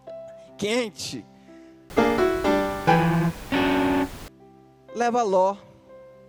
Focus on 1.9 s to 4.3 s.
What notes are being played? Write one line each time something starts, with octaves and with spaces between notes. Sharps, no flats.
A#3 D4 G#4
E4 F#4
G3 D4
E3 F3 B4 G5 G#5
C#4 D4 F#4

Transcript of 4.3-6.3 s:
Leva Ló.